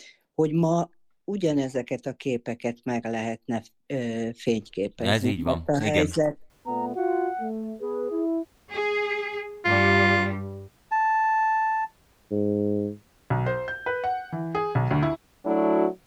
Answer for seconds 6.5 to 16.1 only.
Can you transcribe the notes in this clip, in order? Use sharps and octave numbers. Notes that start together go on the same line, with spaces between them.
A#2 A3 B3 A#5
F4 F#4 F#5
A3
B3 G#4 B4
E4
G#4
G2 G3 F4
A5
G#2
B1
C5
G6
B4
F#5
E3
G#4
B1
D2
E4
F#3 A3 D4 E4 F#4